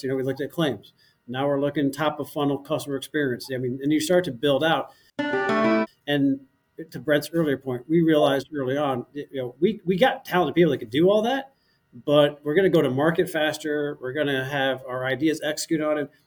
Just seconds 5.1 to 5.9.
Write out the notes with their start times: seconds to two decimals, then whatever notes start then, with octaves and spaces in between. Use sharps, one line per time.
5.19 D4
5.33 G4
5.49 A3
5.64 E4